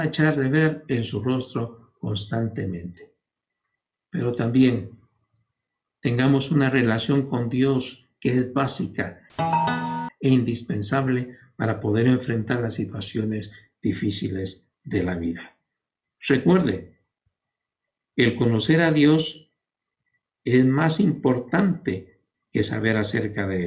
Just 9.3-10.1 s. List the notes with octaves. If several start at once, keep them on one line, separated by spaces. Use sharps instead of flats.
E3
A#5
B3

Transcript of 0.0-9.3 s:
a echar de ver en su rostro constantemente. Pero también tengamos una relación con Dios que es básica